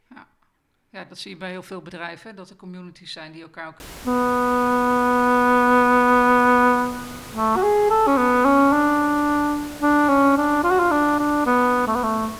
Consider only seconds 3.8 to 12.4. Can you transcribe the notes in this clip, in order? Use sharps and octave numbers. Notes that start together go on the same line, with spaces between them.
B3
A3
F#4
G#4
A4
C#4
B3
C#4
D4
D4
C#4
D4
F4
F#4
F4
D4
D4
B3
A3
B3
A3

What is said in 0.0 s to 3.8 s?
Ja. Ja, dat zie je bij heel veel bedrijven, dat er communities zijn die elkaar ook